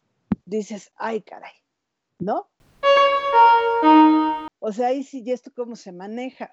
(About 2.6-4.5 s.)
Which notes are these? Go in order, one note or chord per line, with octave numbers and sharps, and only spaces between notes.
C#5
A#4
D#4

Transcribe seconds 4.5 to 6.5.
O sea, ¿y esto cómo se maneja?